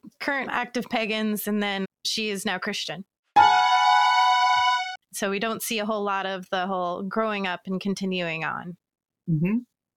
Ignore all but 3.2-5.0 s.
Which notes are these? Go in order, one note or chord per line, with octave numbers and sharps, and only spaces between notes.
F#5 G#5 A5 B5 F6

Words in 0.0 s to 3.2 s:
current active pagans, and then she is now Christian.